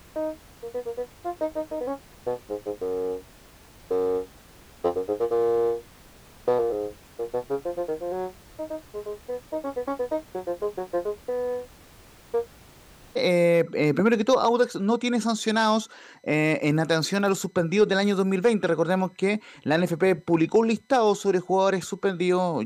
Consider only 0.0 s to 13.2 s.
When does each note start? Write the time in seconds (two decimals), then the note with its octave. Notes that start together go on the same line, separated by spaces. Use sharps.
0.16 D#4
0.63 A#3
0.74 B3
0.86 A#3
0.97 B3
1.25 F4
1.41 D#4
1.56 D#4
1.71 D#4
1.81 B3
1.87 C#4
2.26 B2
2.50 G#2
2.66 G#2
2.81 F#2
3.90 F#2
4.84 F2
4.96 F#2
5.08 G#2
5.20 A#2
5.31 A#2
6.47 B2
6.59 A#2
6.71 G#2
7.19 A#2
7.34 B2
7.50 C#3
7.65 F3
7.77 F3
7.88 D#3
8.01 F3
8.12 F#3
8.59 D#4
8.71 D#4
8.94 G#3
9.06 G#3
9.29 B3
9.53 D#4
9.64 C#4
9.76 B3
9.88 C#4
9.99 B3
10.11 D#4
10.35 F#3
10.46 F3
10.62 G#3
10.78 F#3
10.93 F3
11.05 G#3
11.28 B3
12.34 A#3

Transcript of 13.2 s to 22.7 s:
Eh, eh, primero que todo, Audax no tiene sancionados eh, en atención a los suspendidos del año 2020. Recordemos que la NFP publicó un listado sobre jugadores suspendidos.